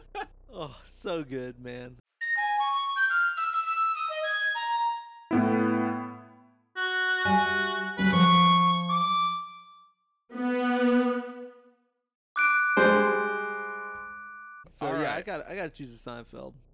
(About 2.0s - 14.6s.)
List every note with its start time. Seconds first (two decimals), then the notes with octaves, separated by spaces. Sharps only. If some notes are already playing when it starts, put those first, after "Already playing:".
2.21 A#6
2.37 G#5
2.59 C#6
2.96 G6
3.10 F6
3.37 E6
3.53 E6
3.66 E6
3.95 D#6
4.09 D#5
4.23 G#6
4.55 A#5
5.31 A2 B3 E4
6.76 F#4
7.25 G3 F#4 E5 G#5
7.98 D2 G3 C#4 B4
8.12 F3 C#6
8.89 D6
10.35 B3
12.36 D6 F#6 D7
12.77 G3 G#3 C5